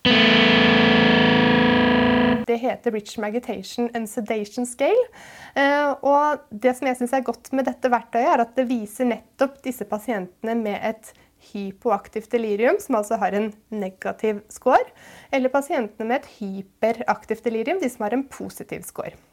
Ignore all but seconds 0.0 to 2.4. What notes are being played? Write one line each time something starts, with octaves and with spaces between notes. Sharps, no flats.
A3 B3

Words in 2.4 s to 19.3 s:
Det heter Rich Magitation and Sedation Scale. Eh, og det som jeg syns er godt med dette verktøyet, er at det viser nettopp disse pasientene med et hypoaktivt delirium, som altså har en negativ score, eller pasientene med et hyperaktivt delirium, de som har en positiv score.